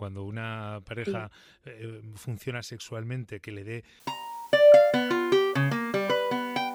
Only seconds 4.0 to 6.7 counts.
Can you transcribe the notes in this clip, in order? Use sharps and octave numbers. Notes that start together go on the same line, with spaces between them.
A#5
D5
F5
B3
F4
G4
C#3
A#3
G3
B4
B3
G5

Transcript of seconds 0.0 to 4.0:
Cuando una pareja eh, funciona sexualmente, que le dé